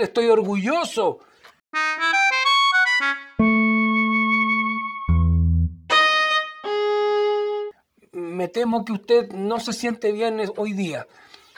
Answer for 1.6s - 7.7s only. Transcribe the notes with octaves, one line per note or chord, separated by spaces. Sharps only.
D#4
E4
G5
C5
C#6
F#5
B5
C#4
A3 C#6
E2
D#5
G#4